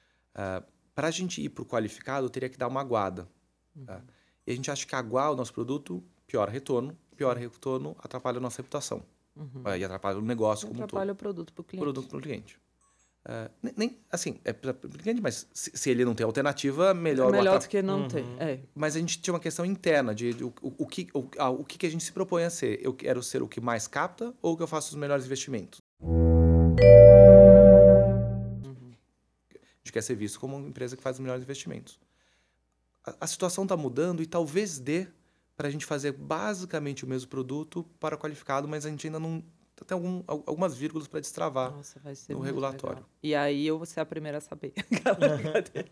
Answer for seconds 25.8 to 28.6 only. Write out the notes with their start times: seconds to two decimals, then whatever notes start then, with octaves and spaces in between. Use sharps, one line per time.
26.04 E2
26.78 A#1 G3 B4 D5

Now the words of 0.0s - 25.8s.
ah, para a gente ir para o qualificado, teria que dar uma aguada. Uhum. Uh, e a gente acha que aguar o nosso produto piora retorno, pior retorno atrapalha a nossa reputação. Uhum. Uh, e atrapalha o negócio e como atrapalha todo. o produto para o cliente. Produto para o cliente. Uh, nem, assim, é cliente, mas se, se, ele não tem alternativa, melhor... É melhor do que não uhum. ter, é. Mas a gente tinha uma questão interna de, de o, o, o, que, o, a, o que a gente se propõe a ser. Eu quero ser o que mais capta ou que eu faço os melhores investimentos?